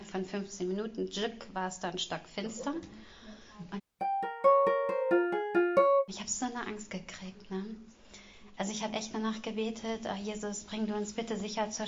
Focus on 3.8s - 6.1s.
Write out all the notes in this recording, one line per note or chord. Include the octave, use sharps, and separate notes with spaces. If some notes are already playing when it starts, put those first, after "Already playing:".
G5
A#4
C#5
A#4
C5
F4
G#4
F4
C#5